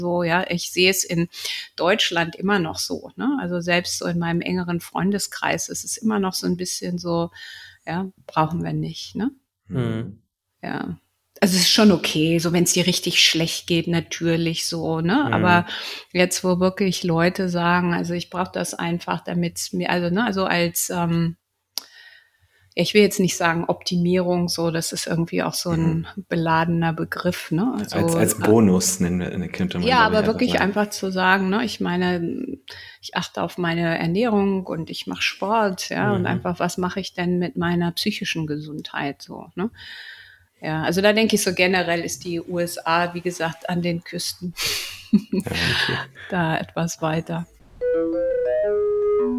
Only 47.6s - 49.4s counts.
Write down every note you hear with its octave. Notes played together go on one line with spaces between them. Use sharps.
B4
E4
C5
B4
D#5
G#4
G#4
B3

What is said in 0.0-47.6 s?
So, ja, ich sehe es in Deutschland immer noch so. Ne? Also selbst so in meinem engeren Freundeskreis ist es immer noch so ein bisschen so, ja, brauchen wir nicht. Ne? Mhm. Ja also es ist schon okay, so wenn es dir richtig schlecht geht, natürlich so, ne? Mhm. Aber jetzt, wo wirklich Leute sagen, also ich brauche das einfach, damit mir, also, ne, also als ähm, ich will jetzt nicht sagen Optimierung, so, das ist irgendwie auch so ein mhm. beladener Begriff, ne? Also, als, als äh, Bonus nennen, könnte man Ja, aber wirklich sagen. einfach zu sagen, ne, ich meine, ich achte auf meine Ernährung und ich mache Sport, ja, mhm. und einfach, was mache ich denn mit meiner psychischen Gesundheit, so, ne? Ja, also da denke ich so generell ist die USA, wie gesagt, an den Küsten ja, okay. da etwas weiter.